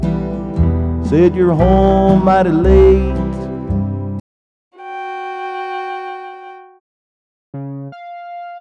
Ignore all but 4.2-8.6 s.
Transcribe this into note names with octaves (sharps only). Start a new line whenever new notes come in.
F#4 G5
C#3
F5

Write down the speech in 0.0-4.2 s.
Said you're home mighty late.